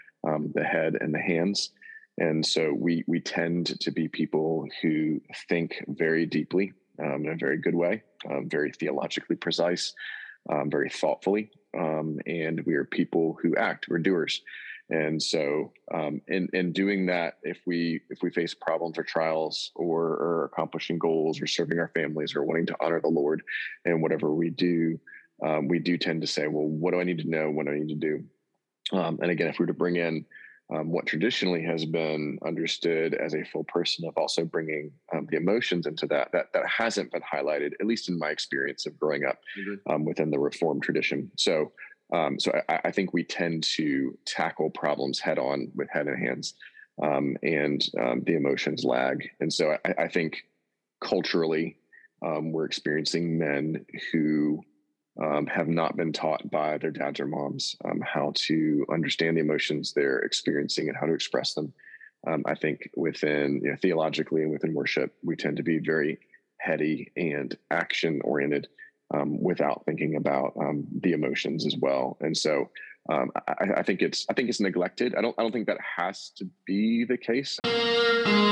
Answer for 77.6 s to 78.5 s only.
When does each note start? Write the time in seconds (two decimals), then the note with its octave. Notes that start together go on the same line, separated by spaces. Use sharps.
77.64 A#3
78.26 G#3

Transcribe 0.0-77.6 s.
um, the head and the hands. And so we we tend to be people who think very deeply um, in a very good way, um, very theologically precise, um, very thoughtfully, um, and we are people who act. We're doers. And so, um, in in doing that, if we if we face problems or trials, or, or accomplishing goals, or serving our families, or wanting to honor the Lord, and whatever we do, um, we do tend to say, well, what do I need to know? What do I need to do? Um, and again, if we were to bring in um, what traditionally has been understood as a full person of also bringing um, the emotions into that, that that hasn't been highlighted, at least in my experience of growing up mm-hmm. within the reform tradition. So um, so I, I, think we tend to tackle problems head on with head and hands, um, and um, the emotions lag. And so I, I think culturally, um, we're experiencing men who um, have not been taught by their dads or moms um, how to understand the emotions they're experiencing and how to express them. I think within you know, theologically and within worship, we tend to be very heady and action oriented um, without thinking about um, the emotions as well. And so um, I, I, think it's I think it's neglected. I don't I don't think that has to be the case.